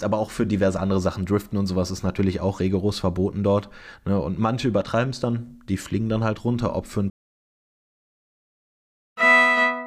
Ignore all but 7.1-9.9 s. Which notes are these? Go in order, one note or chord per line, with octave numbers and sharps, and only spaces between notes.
B3 E5